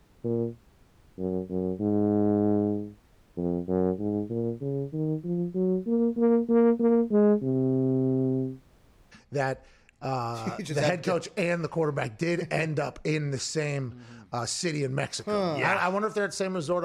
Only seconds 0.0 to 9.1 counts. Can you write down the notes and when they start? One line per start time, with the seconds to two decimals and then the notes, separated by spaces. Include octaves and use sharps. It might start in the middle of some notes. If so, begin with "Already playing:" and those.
0.24 A#2
1.18 F#2
1.50 F#2
1.80 G#2
3.37 F2
3.68 F#2
3.99 G#2
4.30 A#2
4.61 C#3
4.93 D#3
5.24 F3
5.55 F#3
5.87 A#3
6.17 A#3
6.49 A#3
6.80 A#3
7.11 G#3
7.42 C3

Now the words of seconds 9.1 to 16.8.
that uh, the head had to- coach and the quarterback did end up in the same uh, city in Mexico. I, I wonder if they're at the same resort.